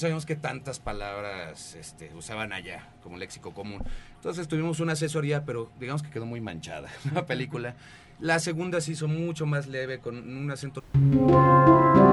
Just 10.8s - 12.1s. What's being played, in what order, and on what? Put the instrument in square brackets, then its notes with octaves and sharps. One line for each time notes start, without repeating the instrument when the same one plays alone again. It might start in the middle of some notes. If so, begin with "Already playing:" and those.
[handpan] C#3
C4
F4 C5
E4
G3 C4 F#4 D5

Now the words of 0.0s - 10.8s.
sabíamos qué tantas palabras este, usaban allá, como léxico común. Entonces tuvimos una asesoría, pero digamos que quedó muy manchada la película. La segunda se hizo mucho más leve, con un acento